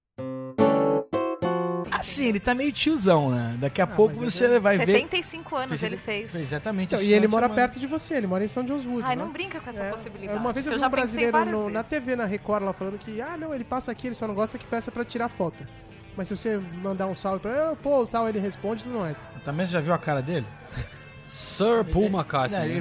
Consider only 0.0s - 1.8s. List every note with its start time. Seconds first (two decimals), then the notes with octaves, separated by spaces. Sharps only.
0.18 C3
0.58 D3 E3 G3 A3 C#4 A4
1.13 E4 F#4 C5
1.42 F3 F#4